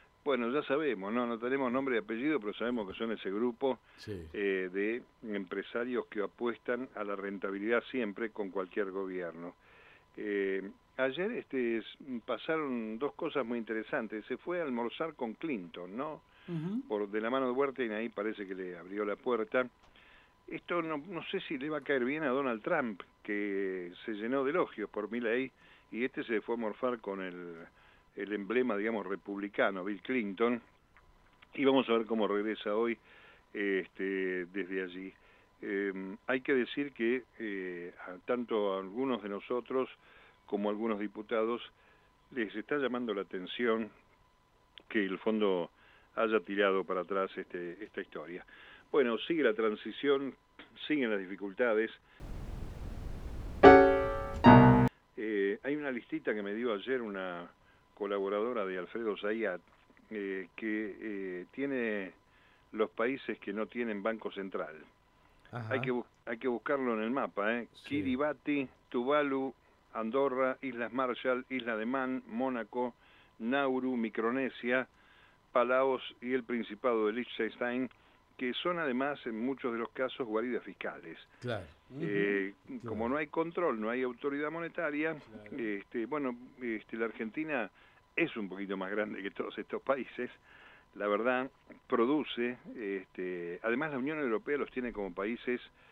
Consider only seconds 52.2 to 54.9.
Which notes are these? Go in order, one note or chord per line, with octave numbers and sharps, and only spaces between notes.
C#4 G4 A4 F#5
C2 B2 A#5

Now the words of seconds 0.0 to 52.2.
Bueno, ya sabemos, no, no tenemos nombre y apellido, pero sabemos que son ese grupo eh, de empresarios que apuestan a la rentabilidad siempre con cualquier gobierno. Eh, ayer este, pasaron dos cosas muy interesantes. Se fue a almorzar con Clinton, ¿no? Por de la mano de Huerta y ahí parece que le abrió la puerta. Esto no, no sé si le va a caer bien a Donald Trump, que se llenó de elogios por ley y este se fue a morfar con el, el emblema, digamos, republicano, Bill Clinton, y vamos a ver cómo regresa hoy este, desde allí. Eh, hay que decir que eh, tanto algunos de nosotros como algunos diputados les está llamando la atención que el fondo haya tirado para atrás este, esta historia. Bueno, sigue la transición, siguen las dificultades.